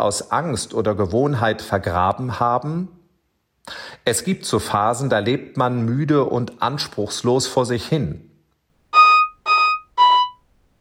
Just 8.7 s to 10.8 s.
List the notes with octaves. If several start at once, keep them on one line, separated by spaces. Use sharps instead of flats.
D#6
D#6
B5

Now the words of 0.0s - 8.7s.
aus Angst oder Gewohnheit vergraben haben? Es gibt so Phasen, da lebt man müde und anspruchslos vor sich hin.